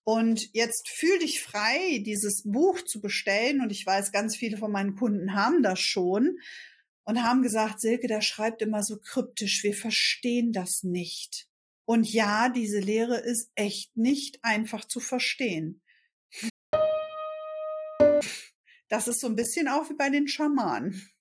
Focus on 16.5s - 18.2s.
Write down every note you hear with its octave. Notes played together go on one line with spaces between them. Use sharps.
D#5
D4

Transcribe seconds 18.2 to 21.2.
Das ist so ein bisschen auch wie bei den Schamanen.